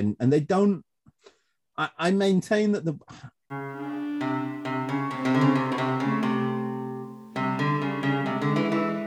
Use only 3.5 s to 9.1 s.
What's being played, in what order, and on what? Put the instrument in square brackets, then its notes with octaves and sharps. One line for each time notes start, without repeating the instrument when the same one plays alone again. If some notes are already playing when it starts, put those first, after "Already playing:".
Already playing: [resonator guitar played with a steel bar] C#3
[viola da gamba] D4
[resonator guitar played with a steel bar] C3
C3
C#3
[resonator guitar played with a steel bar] C3 [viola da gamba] C4
[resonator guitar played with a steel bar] C3
D3
C#3
C3
B2
C3
[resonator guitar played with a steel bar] C#3 [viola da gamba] A3
[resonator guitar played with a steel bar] C3
[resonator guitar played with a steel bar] C3 [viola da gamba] G3
[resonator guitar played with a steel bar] D3
C#3
C#3
[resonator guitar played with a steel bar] C3 [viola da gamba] G#3
[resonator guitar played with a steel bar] D3
E3
E3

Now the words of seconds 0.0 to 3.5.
And and they don't. I, I maintain that the.